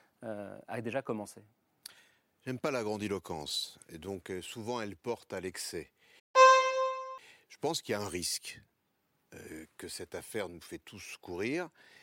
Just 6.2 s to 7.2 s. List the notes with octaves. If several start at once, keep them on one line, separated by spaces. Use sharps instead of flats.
C5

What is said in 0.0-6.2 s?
a déjà commencé? J'aime pas la grandiloquence, et donc souvent elle porte à l'excès.